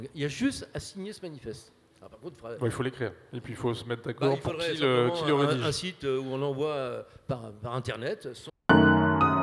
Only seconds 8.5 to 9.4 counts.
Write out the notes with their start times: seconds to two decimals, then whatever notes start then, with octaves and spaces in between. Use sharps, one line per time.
8.69 F#2 D#3 A3 F#6
9.21 D#6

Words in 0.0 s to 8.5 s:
il y a juste à signer ce manifeste. Ah, il faut l'écrire. Et puis il faut se mettre d'accord bah, pour qui le, qui le un, un, site où on envoie euh, par, par Internet